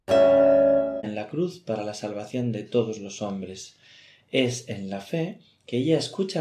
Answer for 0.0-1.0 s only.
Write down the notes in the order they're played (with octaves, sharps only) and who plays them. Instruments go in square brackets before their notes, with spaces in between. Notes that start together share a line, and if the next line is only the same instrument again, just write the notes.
[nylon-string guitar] D2 G3 C#4 E5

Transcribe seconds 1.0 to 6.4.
en la cruz para la salvación de todos los hombres. Es en la fe que ella escucha